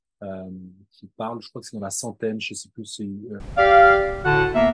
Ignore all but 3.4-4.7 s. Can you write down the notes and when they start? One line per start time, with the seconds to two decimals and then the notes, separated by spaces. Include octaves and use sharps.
3.57 G4 D5 F5
4.25 A2 D3 F#4 F#5 A5
4.54 A#3 B3 E5